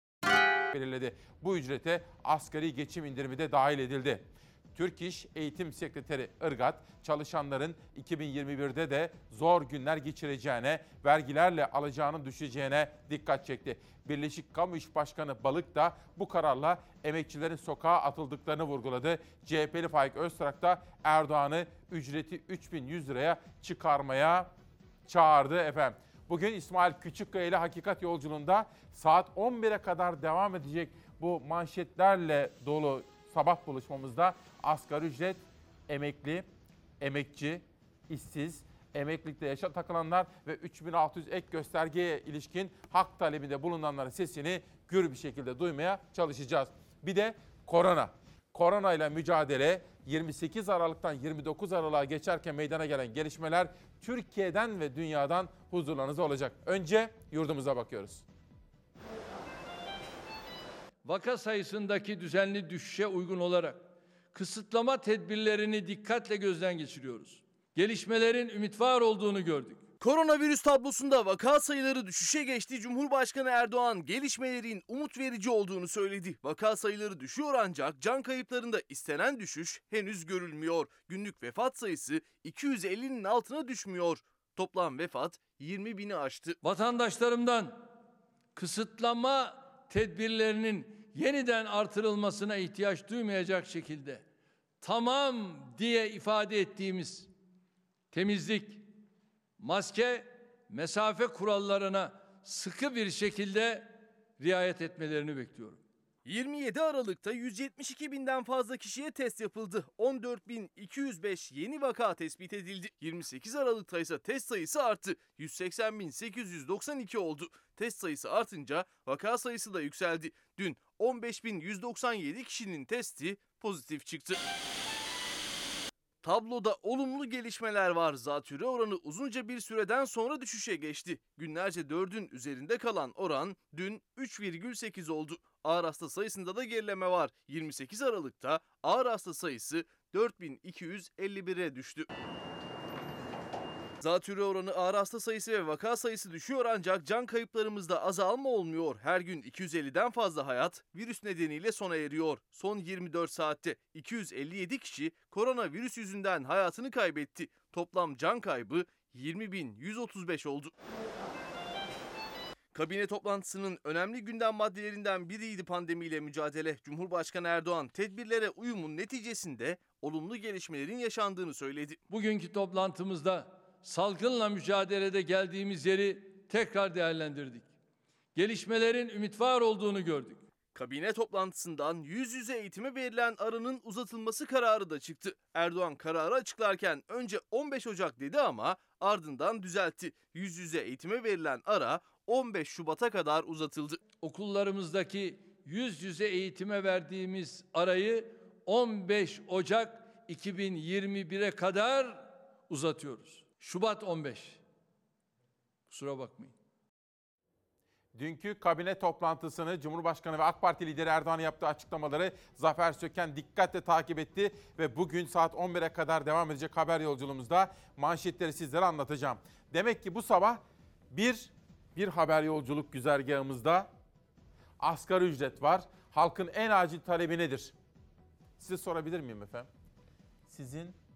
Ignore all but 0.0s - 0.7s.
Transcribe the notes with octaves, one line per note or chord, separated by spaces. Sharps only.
F4 G4 G#4 F#5 G5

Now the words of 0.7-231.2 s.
belirledi. Bu ücrete asgari geçim indirimi de dahil edildi. Türk İş Eğitim Sekreteri Irgat, çalışanların 2021'de de zor günler geçireceğine, vergilerle alacağının düşeceğine dikkat çekti. Birleşik Kamu İş Başkanı Balık da bu kararla emekçilerin sokağa atıldıklarını vurguladı. CHP'li Faik Öztrak da Erdoğan'ı ücreti 3100 liraya çıkarmaya çağırdı efendim. Bugün İsmail Küçükkaya ile Hakikat Yolculuğunda saat 11'e kadar devam edecek bu manşetlerle dolu sabah buluşmamızda asgari ücret, emekli, emekçi, işsiz, emeklilikte yaşa takılanlar ve 3600 ek göstergeye ilişkin hak talebinde bulunanların sesini gür bir şekilde duymaya çalışacağız. Bir de korona. Korona ile mücadele 28 Aralık'tan 29 Aralık'a geçerken meydana gelen gelişmeler Türkiye'den ve dünyadan huzurlarınızda olacak. Önce yurdumuza bakıyoruz. vaka sayısındaki düzenli düşüşe uygun olarak kısıtlama tedbirlerini dikkatle gözden geçiriyoruz. Gelişmelerin ümit var olduğunu gördük. Koronavirüs tablosunda vaka sayıları düşüşe geçti. Cumhurbaşkanı Erdoğan gelişmelerin umut verici olduğunu söyledi. Vaka sayıları düşüyor ancak can kayıplarında istenen düşüş henüz görülmüyor. Günlük vefat sayısı 250'nin altına düşmüyor. Toplam vefat 20 bini aştı. Vatandaşlarımdan kısıtlama tedbirlerinin yeniden artırılmasına ihtiyaç duymayacak şekilde tamam diye ifade ettiğimiz temizlik, maske, mesafe kurallarına sıkı bir şekilde riayet etmelerini bekliyorum. 27 Aralık'ta 172 binden fazla kişiye test yapıldı. 14.205 yeni vaka tespit edildi. 28 Aralık'ta ise test sayısı arttı. 180.892 oldu. Test sayısı artınca vaka sayısı da yükseldi. Dün 15.197 kişinin testi pozitif çıktı. Tabloda olumlu gelişmeler var. Zatürre oranı uzunca bir süreden sonra düşüşe geçti. Günlerce 4'ün üzerinde kalan oran dün 3,8 oldu. Ağır hasta sayısında da gerileme var. 28 Aralık'ta ağır hasta sayısı 4251'e düştü. Zatürre oranı ağır hasta sayısı ve vaka sayısı düşüyor ancak can kayıplarımızda azalma olmuyor. Her gün 250'den fazla hayat virüs nedeniyle sona eriyor. Son 24 saatte 257 kişi koronavirüs yüzünden hayatını kaybetti. Toplam can kaybı 20.135 oldu. Kabine toplantısının önemli gündem maddelerinden biriydi pandemiyle mücadele. Cumhurbaşkanı Erdoğan tedbirlere uyumun neticesinde olumlu gelişmelerin yaşandığını söyledi. Bugünkü toplantımızda salgınla mücadelede geldiğimiz yeri tekrar değerlendirdik. Gelişmelerin ümit var olduğunu gördük. Kabine toplantısından yüz yüze eğitime verilen aranın uzatılması kararı da çıktı. Erdoğan kararı açıklarken önce 15 Ocak dedi ama ardından düzeltti. Yüz yüze eğitime verilen ara 15 Şubat'a kadar uzatıldı. Okullarımızdaki yüz yüze eğitime verdiğimiz arayı 15 Ocak 2021'e kadar uzatıyoruz. Şubat 15. Kusura bakmayın. Dünkü kabine toplantısını Cumhurbaşkanı ve AK Parti lideri Erdoğan'ın yaptığı açıklamaları Zafer Söken dikkatle takip etti ve bugün saat 11'e kadar devam edecek haber yolculuğumuzda manşetleri sizlere anlatacağım. Demek ki bu sabah bir bir haber yolculuk güzergahımızda Asgari ücret var. Halkın en acil talebi nedir? Size sorabilir miyim efendim? Sizin